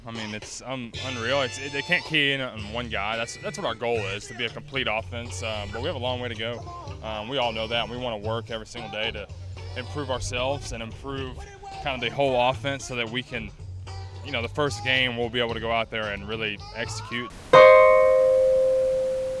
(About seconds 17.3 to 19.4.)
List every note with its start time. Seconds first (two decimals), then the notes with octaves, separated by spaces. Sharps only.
17.53 C5 D#5 C6 C#6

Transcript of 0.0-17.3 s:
I mean, it's um, unreal. It's, it, they can't key in on one guy. That's that's what our goal is to be a complete offense. Um, but we have a long way to go. Um, we all know that. And we want to work every single day to improve ourselves and improve kind of the whole offense so that we can, you know, the first game we'll be able to go out there and really execute